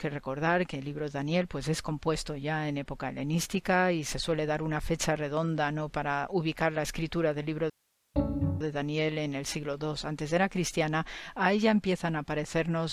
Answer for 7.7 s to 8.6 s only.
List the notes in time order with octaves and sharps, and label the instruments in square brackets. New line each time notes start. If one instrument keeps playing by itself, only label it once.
[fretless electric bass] A#1 E2 A3 [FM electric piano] D3 C#4 D4
[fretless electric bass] F#2 D#3 F#3